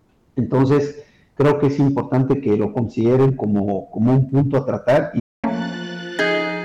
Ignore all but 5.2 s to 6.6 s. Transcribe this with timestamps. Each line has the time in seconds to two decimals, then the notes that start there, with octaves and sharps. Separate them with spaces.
5.44 F3 A3 A#3 C#4 F#6 A6
6.19 D#4 G#4 G6 G#6